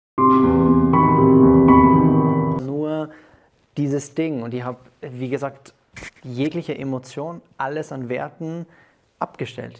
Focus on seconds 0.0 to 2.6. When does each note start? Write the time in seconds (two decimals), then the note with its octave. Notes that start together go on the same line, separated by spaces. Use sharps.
0.18 C3 C6 D6
0.43 E2
0.68 E2
0.93 D#3 B5 C#6
1.18 C3
1.43 E2
1.68 E2 B5 C#6
1.93 D#3